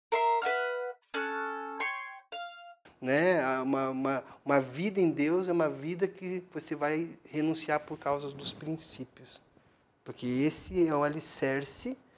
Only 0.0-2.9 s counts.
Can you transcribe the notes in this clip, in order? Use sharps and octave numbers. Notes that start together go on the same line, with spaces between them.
A#4 E5 C6
B4 E5 F#5 F6
C#4 A4 F#6
C#5 G5 C6
F5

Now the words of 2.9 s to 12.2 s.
Né? Uma, uma, uma vida em Deus é uma vida que você vai renunciar por causa dos princípios. Porque esse é o alicerce